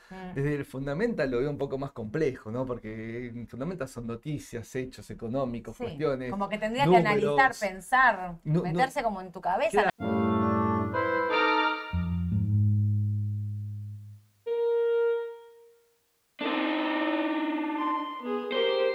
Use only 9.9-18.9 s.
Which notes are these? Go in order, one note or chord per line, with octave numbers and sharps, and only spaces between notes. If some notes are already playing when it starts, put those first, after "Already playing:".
F#2 A2 G3 A3 F5
D4
E4 B4 C5
D#4 A4 A#5 D6 F6
F2
G#2
A#4
C4 D4 D#4
C6
B3 G#4
G4 A#4 C5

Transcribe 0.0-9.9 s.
Mm. Desde el Fundamental lo veo un poco más complejo, ¿no? Porque en Fundamental son noticias, hechos económicos, Sí, cuestiones. como que tendría que analizar, pensar, No, no. meterse como en tu cabeza, Claro.